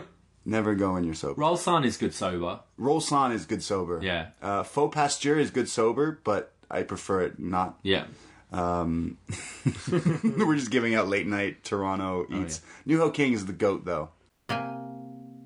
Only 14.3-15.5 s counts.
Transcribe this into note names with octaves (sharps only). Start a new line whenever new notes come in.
C3 A#3 G5 G#5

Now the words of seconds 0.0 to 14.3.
Never go when you're sober. Rol San is good sober. Rol San is good sober. Yeah. Uh, Pho Pasteur is good sober, but I prefer it not. Yeah. Um, we're just giving out late night Toronto Oh, eats. New Ho King is the goat though.